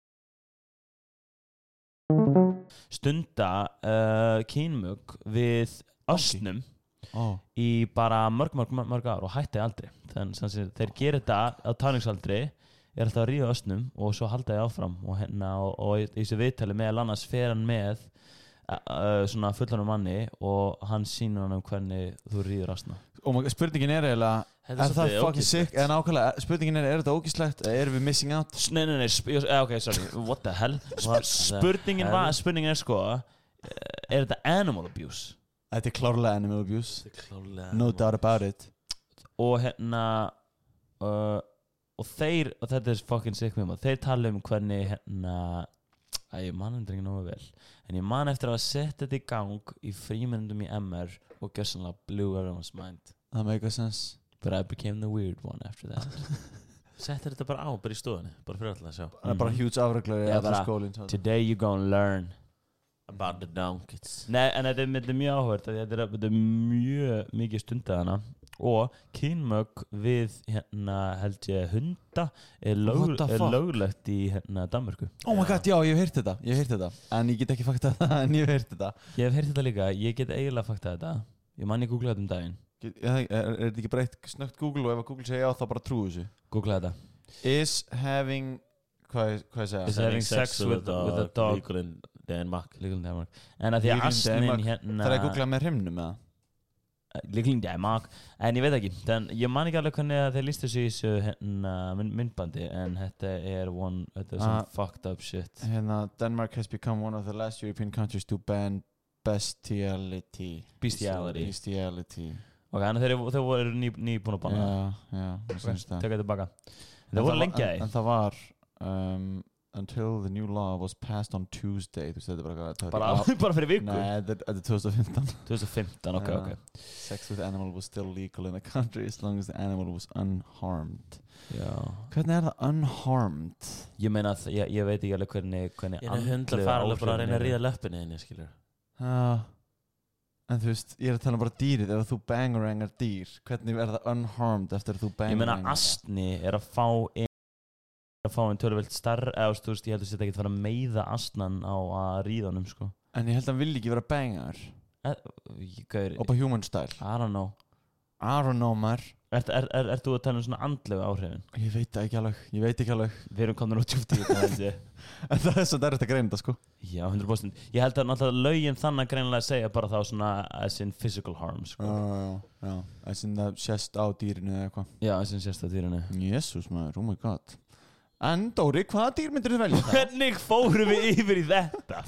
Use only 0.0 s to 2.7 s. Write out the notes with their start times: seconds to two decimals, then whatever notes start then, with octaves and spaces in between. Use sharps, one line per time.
2.10 D#3
2.18 A3
2.27 C#3
2.35 F#3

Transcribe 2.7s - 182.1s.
stunda uh, kynmög við ösnum Ó, í bara mörg, mörg, mörg, ár og hætti aldrei þannig að þeir gerir þetta á táningsaldri er alltaf að ríða ösnum og svo halda þið áfram og, hérna, og, og í þessu viðtali meðal annars fer hann með uh, svona fullanum manni og hann sýnir hann um hvernig þú ríður ösna og spurningin er eiginlega er það fucking sick? Eða nákvæmlega, spurningin er, er þetta ógíslegt? Erum við missing out? Nei, nei, nei, eh, ok, sorry, what the hell Sp Spurningin var, spurningin er sko eh, Er þetta animal abuse? Þetta er klárlega animal abuse. Þetta er klálega No doubt about it. Og hérna uh, Og þeir, og þetta er fucking sick með maður Þeir tala um hvernig hérna Æ, ég man þetta ekki nógu vel. En ég man eftir að sett þetta í gang Í frímyndum í MR Og gjössanlega blew everyone's mind. Það make a sense. But I became the weird one after that. Settir þetta bara á, bara í stofunni Bara fyrir alltaf að sjá. Það er bara huge bara- skólinn svo. Today you gonna learn About the donkeys Nei, en þetta er, þetta er mjög áhvert Þetta er, þetta er mjög mikið stundæðana Og kynmög við hérna held ég hunda er, lög, er löglegt í hérna Danmörku. Oh my god, já, ég hef heyrt þetta Ég hef heyrt þetta. En ég get ekki fakta það En ég hef heyrt þetta. Ég hef heyrt þetta líka, ég get eiginlega faktað þetta. Ég man ég googlaði þetta um daginn. Get- Er, er, þetta ekki breytt snögt Google Og ef að Google segja já þá bara trúu þessu? Googlaði þetta. Is having Hvað, hvað ég segja? Is having sex with- with a dog. Legal Legal in Denmark. En að því að in asnin hérna Það er að googla með hrimnum eða? Legal in Denmark. En ég veit ekki, þann, ég man ekki alveg hvernig að þeir listu sig í þessu hérna, mynd- myndbandi En þetta er one, þetta er svona Ah. fucked up shit. Hérna, Denmark has become one of the last European countries to ban bestiality. Bestiality. Bestiality. Ok, þannig að þeir, voru ný, ný búin að banna Já, já, það. Tekka þetta En Það voru að en, en það var um, Until the new law was passed on Tuesday. Þú veist þetta er bara hvað bara, bara fyrir viku? Nei, þetta er- þetta er 2015 2015, ok, ok. Sex with animal was still legal in the country As long as the animal was unharmed. Já. Hvernig er það unharmed? Ég meina að ég, ég veit ekki alveg hvernig, hvernig Ég er hundla andlegu fara alveg bara að reyna að áhrifin ríða löppinni henni, skilur Já En þú veist, ég er að tala um bara dýrið. Ef þú bangerangar dýr Hvernig er það unharmed eftir að þú Ég meina astni er að fá að fá einn töluvelt starr eða þú veist, ég heldur að þetta ekki fara að meiða astnan á að ríða honum sko. En ég held að hann vil ekki vera bangar Eh, Gaur, Oppa human style. I don't know. I don't know Ert er, er, er þú að tala um svona andlegu áhrifin? Ég veit það ekki alveg Ég veit ekki alveg. Við erum komin út held ég. En það er svo dærið að greina þetta sko. Já, 100% Ég held að náttúrulega lögin þannig að greinilega segja bara þá svona as in physical harm sko. Já, já Það sem það sést á dýrinu eða eitthvað. Já, as in sérst að dýrinu. Jésús maður, oh my god En Dóri, hvaða dýr myndir þú velja? Hvernig fórum við yfir í þetta?